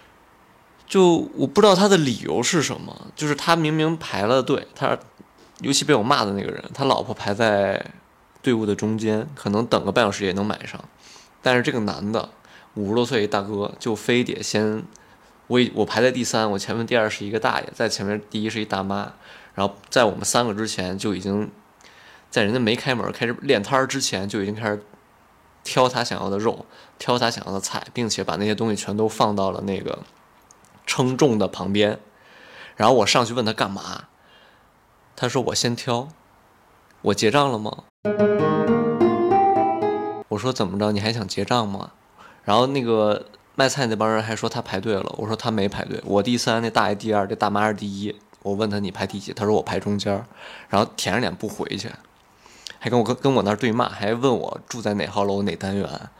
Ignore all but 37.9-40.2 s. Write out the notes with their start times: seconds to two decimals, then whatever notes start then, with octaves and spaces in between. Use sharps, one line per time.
38.05 G#3
38.19 G#3
38.39 D#3
38.67 A#3
39.01 F4
39.31 G4
39.56 E4
39.82 G#4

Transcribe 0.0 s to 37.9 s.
就我不知道他的理由是什么，就是他明明排了队，他尤其被我骂的那个人，他老婆排在队伍的中间，可能等个半小时也能买上，但是这个男的五十多岁一大哥，就非得先我我排在第三，我前面第二是一个大爷，在前面第一是一大妈，然后在我们三个之前就已经在人家没开门开始练摊儿之前就已经开始挑他想要的肉，挑他想要的菜，并且把那些东西全都放到了那个。称重的旁边，然后我上去问他干嘛，他说我先挑，我结账了吗？